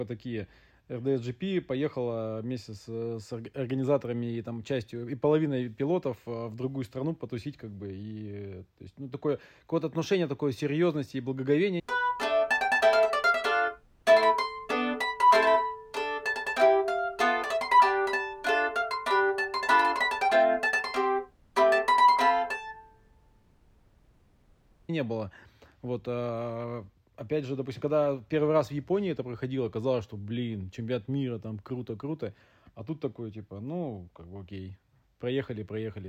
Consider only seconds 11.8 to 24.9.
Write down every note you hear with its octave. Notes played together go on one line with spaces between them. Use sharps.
B4
A3 D4 A4
A5
G5
A5
A3 E4 A4 G5
F5
E5
D5
F5
E5
D4 F4 A4 F5
A3 E4 A4 A5
C6
B5
C6
B3 D4 A4
B5
B5
A3 C4 E4 A4 C6
A5
B5
D4 A4
A5
A5
A5
C4 E4 G4 G5
F5
B3 F4 A4
D5
E5
C6
B5
D4 G4 A5
B5
A5
D4 F4 A4
F5
C6
D4 G4 B5
A5
C6
A5
D4 F4 A4 B5
B5
C6
C6
B5
A5
G5
A3 C4 F4 G5
A5
A5
C6
C4 G4
A3 C4 G4 B5
A5
B5
B5
C6
C4 F4 A4 B5
A5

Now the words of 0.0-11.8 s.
такие RDSGP поехала вместе с, с организаторами и там частью и половиной пилотов э, в другую страну потусить как бы и то есть ну такое какое-то отношение такой серьезности и благоговения